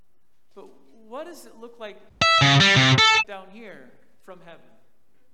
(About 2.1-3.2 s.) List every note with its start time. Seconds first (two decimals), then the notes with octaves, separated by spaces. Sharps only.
2.22 E5
2.42 C#3
2.60 G3
2.76 C3
2.98 A4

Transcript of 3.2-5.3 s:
down here from heaven?